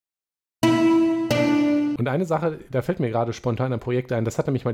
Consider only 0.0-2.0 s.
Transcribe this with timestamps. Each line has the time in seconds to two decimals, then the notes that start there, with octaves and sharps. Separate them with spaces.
0.63 E4
1.31 D4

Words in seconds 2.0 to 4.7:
Und eine Sache, da fällt mir gerade spontan ein Projekt ein, das hat nämlich mal